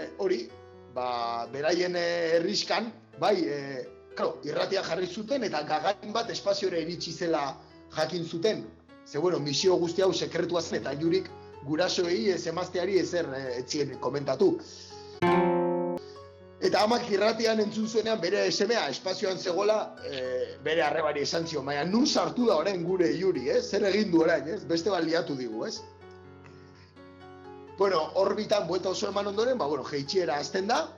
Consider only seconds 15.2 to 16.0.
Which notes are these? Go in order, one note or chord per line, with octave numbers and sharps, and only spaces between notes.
F3 F#3 C4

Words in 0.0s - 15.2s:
hori, ba, beraien herriskan, bai, e, Claro, irratia jarri zuten eta gagarin bat espaziora iritsi zela jakin zuten. Ze bueno, misio guzti hau sekretua zen eta jurik gurasoei ez emazteari ezer eh, etzien komentatu.